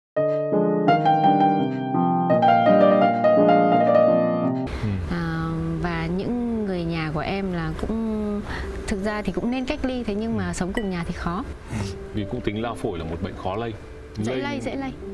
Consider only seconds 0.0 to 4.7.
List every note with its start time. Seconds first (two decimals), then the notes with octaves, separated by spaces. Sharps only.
0.16 D3 D#5
0.52 F3 G#3 D4
0.87 D#3 F5
1.05 G5
1.23 G3 D4 G5
1.40 G5
1.59 C3
1.94 F3 C4
2.30 A#2 D#5
2.42 G5
2.48 F5
2.66 D4 D#5
2.68 G3
2.81 D5
2.91 D#5
3.01 A#2 F5
3.24 D#5
3.37 F3 G#3 D4
3.48 F5
3.72 A#2 F5
3.80 D#5
3.87 D5
3.95 D#5
4.08 F3 C4
4.43 C3